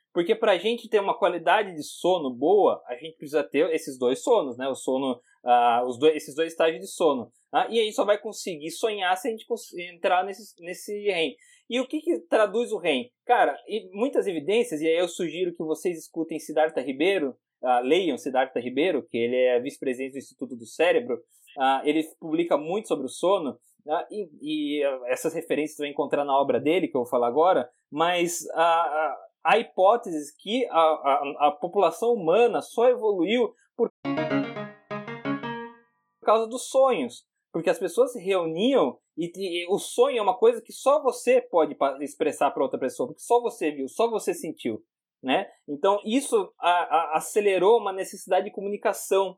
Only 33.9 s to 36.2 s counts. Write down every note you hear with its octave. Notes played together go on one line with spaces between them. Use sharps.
C#4 F4
A#3 D#4
G#3 C#4
A#3
G#3
G#3
A#3
G#3 C#4
A#3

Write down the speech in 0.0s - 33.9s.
Porque para a gente ter uma qualidade de sono boa, a gente precisa ter esses dois sonos, né? O sono, ah, os dois, esses dois estágios de sono. Ah, e aí só vai conseguir sonhar se a gente entrar nesse, nesse REM. E o que, que traduz o REM? Cara, muitas evidências, e aí eu sugiro que vocês escutem Siddhartha Ribeiro, ah, leiam Siddhartha Ribeiro, que ele é vice-presidente do Instituto do Cérebro, ah, ele publica muito sobre o sono, e, e, ah, essas referências você vai encontrar na obra dele, que eu vou falar agora, mas a, a, a hipótese que a, a, a população humana só evoluiu por